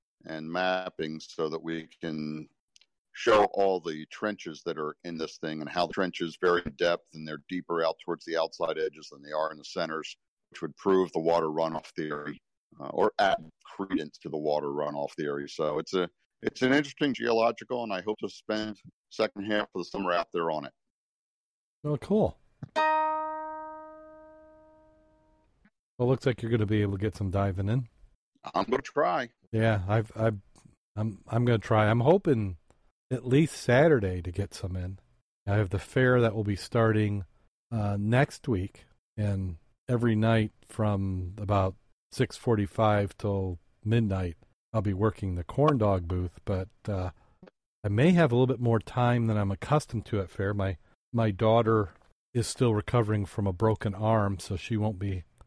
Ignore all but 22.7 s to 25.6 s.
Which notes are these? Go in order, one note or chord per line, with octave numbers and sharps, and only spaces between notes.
D#4 A#5 D#6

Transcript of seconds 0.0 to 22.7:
and mapping so that we can show all the trenches that are in this thing and how the trenches vary in depth and they're deeper out towards the outside edges than they are in the centers, which would prove the water runoff theory uh, or add credence to the water runoff theory. So it's a it's an interesting geological, and I hope to spend second half of the summer out there on it. Oh, cool.